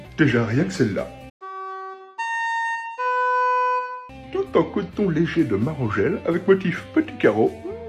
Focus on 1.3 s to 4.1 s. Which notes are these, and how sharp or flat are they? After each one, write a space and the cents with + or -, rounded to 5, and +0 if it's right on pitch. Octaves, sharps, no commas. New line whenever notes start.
G4 -45
A#5 -25
B4 +20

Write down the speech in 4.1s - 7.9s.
Tout en coton léger de marangelle, avec motif petit carreau.